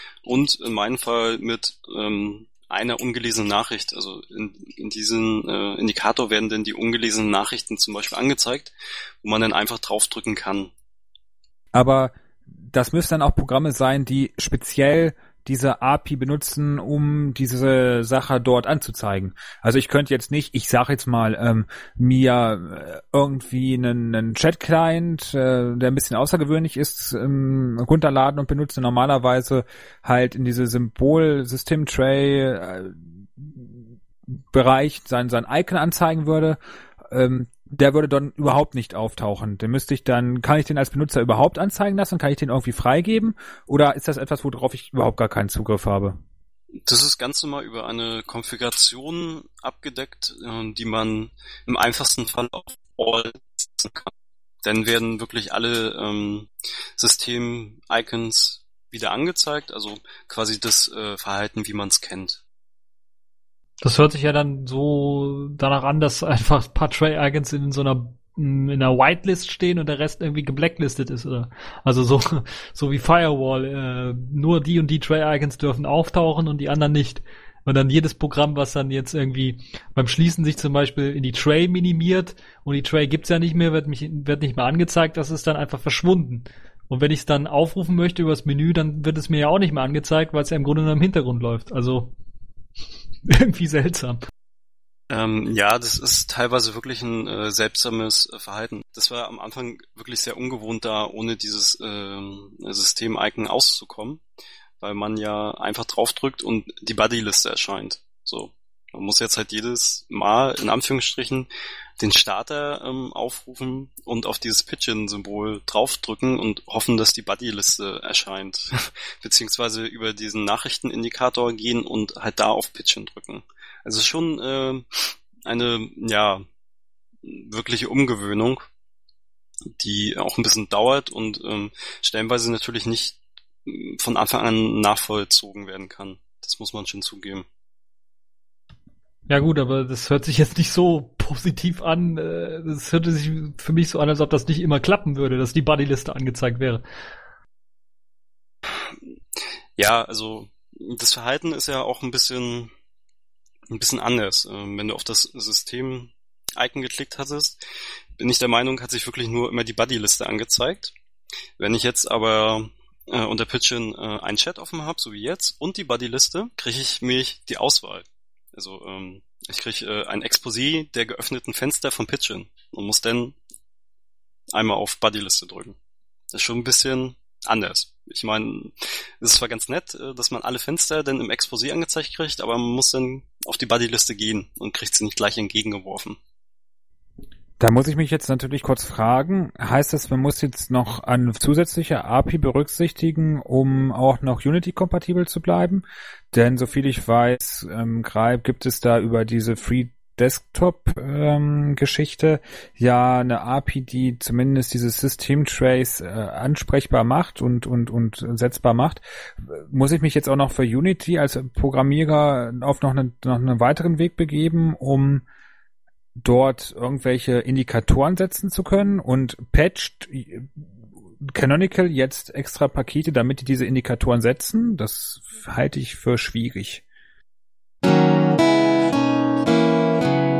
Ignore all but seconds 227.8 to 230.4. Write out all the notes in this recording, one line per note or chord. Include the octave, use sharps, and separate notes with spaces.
D#3 F#3 A#3 C#4 F#4
C#3 E3 G#3 B3 E4
B2 A#3 C#4 D#4
E3 A#3 C#4 E4
C#3 F#3 B3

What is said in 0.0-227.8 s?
und in meinem Fall mit ähm, einer ungelesenen Nachricht. Also in, in diesen äh, Indikator werden dann die ungelesenen Nachrichten zum Beispiel angezeigt, wo man dann einfach draufdrücken kann. Aber das müssen dann auch Programme sein, die speziell diese API benutzen, um diese Sache dort anzuzeigen. Also ich könnte jetzt nicht, ich sage jetzt mal, ähm, mir äh, irgendwie einen, einen Chat-Client, äh, der ein bisschen außergewöhnlich ist, ähm, runterladen und benutzen normalerweise halt in diese Symbol-System-Tray äh, sein, sein Icon anzeigen würde. Ähm, der würde dann überhaupt nicht auftauchen. Den müsste ich dann, kann ich den als Benutzer überhaupt anzeigen lassen? Kann ich den irgendwie freigeben? Oder ist das etwas, worauf ich überhaupt gar keinen Zugriff habe? Das ist ganz normal über eine Konfiguration abgedeckt, äh, die man im einfachsten Fall auf All kann. Dann werden wirklich alle ähm, System-Icons wieder angezeigt, also quasi das äh, Verhalten, wie man es kennt. Das hört sich ja dann so danach an, dass einfach ein paar Tray-Icons in so einer in einer Whitelist stehen und der Rest irgendwie geblacklistet ist, oder? Also so, so wie Firewall, äh, nur die und die Tray-Icons dürfen auftauchen und die anderen nicht. Und dann jedes Programm, was dann jetzt irgendwie beim Schließen sich zum Beispiel in die Tray minimiert und die Tray gibt's ja nicht mehr, wird, mich, wird nicht mehr angezeigt, das ist dann einfach verschwunden. Und wenn ich es dann aufrufen möchte übers Menü, dann wird es mir ja auch nicht mehr angezeigt, weil es ja im Grunde nur im Hintergrund läuft. Also irgendwie seltsam. Ähm, ja, das ist teilweise wirklich ein äh, seltsames äh, Verhalten. Das war am Anfang wirklich sehr ungewohnt, da ohne dieses äh, System-Icon auszukommen, weil man ja einfach draufdrückt und die Buddy-Liste erscheint. So. Man muss jetzt halt jedes Mal in Anführungsstrichen den Starter ähm, aufrufen und auf dieses Pigeon-Symbol draufdrücken und hoffen, dass die Buddy-Liste erscheint. Beziehungsweise über diesen Nachrichtenindikator gehen und halt da auf Pigeon drücken. Also schon äh, eine, ja, wirkliche Umgewöhnung, die auch ein bisschen dauert und ähm, stellenweise natürlich nicht von Anfang an nachvollzogen werden kann. Das muss man schon zugeben. Ja gut, aber das hört sich jetzt nicht so positiv an. Äh, das hörte sich für mich so an, als ob das nicht immer klappen würde, dass die Bodyliste angezeigt wäre. Ja, also das Verhalten ist ja auch ein bisschen ein bisschen anders. Ähm, wenn du auf das System Icon geklickt hattest, bin ich der Meinung, hat sich wirklich nur immer die Buddy-Liste angezeigt. Wenn ich jetzt aber äh, unter Pitchin äh, ein Chat offen habe, so wie jetzt, und die Buddy-Liste, kriege ich mich die Auswahl. Also ähm, ich kriege äh, ein Exposé der geöffneten Fenster von Pitchin und muss dann einmal auf Buddy-Liste drücken. Das ist schon ein bisschen anders. Ich meine, es ist zwar ganz nett, äh, dass man alle Fenster dann im Exposé angezeigt kriegt, aber man muss dann auf die Buddy-Liste gehen und kriegt sie nicht gleich entgegengeworfen. Da muss ich mich jetzt natürlich kurz fragen, heißt das, man muss jetzt noch eine zusätzliche API berücksichtigen, um auch noch Unity-kompatibel zu bleiben? Denn soviel ich weiß, ähm, Greib gibt es da über diese Free Desktop-Geschichte ähm, ja eine API, die zumindest dieses System Trace äh, ansprechbar macht und, und, und setzbar macht. Muss ich mich jetzt auch noch für Unity als Programmierer auf noch, eine, noch einen weiteren Weg begeben, um dort irgendwelche Indikatoren setzen zu können und patcht Canonical jetzt extra Pakete, damit die diese Indikatoren setzen? Das halte ich für schwierig.